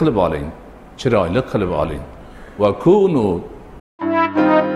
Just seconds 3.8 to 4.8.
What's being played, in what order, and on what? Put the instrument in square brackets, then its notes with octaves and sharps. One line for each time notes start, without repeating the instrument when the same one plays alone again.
[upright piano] G2 [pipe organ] E4
[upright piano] D#3 G3 C4 F4 [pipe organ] D#4